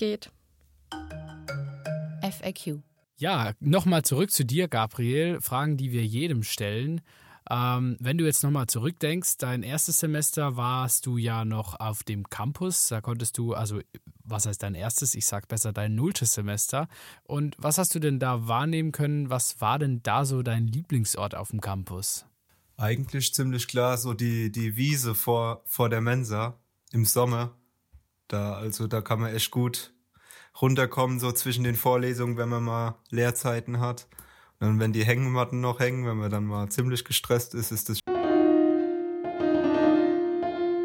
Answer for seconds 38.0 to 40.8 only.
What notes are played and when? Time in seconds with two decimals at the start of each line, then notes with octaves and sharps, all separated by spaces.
38.07 F#4
38.15 F4
38.23 D#4
38.30 F4
39.24 F4
39.40 D#4
39.54 D#4
39.64 D4
39.74 D#4
39.83 F4
40.43 F4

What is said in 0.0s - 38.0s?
geht. FAQ ja, nochmal zurück zu dir, Gabriel. Fragen, die wir jedem stellen. Ähm, wenn du jetzt nochmal zurückdenkst, dein erstes Semester warst du ja noch auf dem Campus. Da konntest du, also was heißt dein erstes? Ich sag besser dein nulltes Semester. Und was hast du denn da wahrnehmen können? Was war denn da so dein Lieblingsort auf dem Campus? Eigentlich ziemlich klar, so die, die Wiese vor, vor der Mensa im Sommer. Da, also da kann man echt gut runterkommen, so zwischen den Vorlesungen, wenn man mal Lehrzeiten hat. Und wenn die Hängematten noch hängen, wenn man dann mal ziemlich gestresst ist, ist das